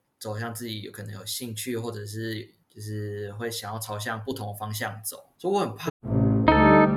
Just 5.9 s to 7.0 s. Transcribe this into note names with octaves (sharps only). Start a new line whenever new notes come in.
A1 C3
D2 G3 D#4 A4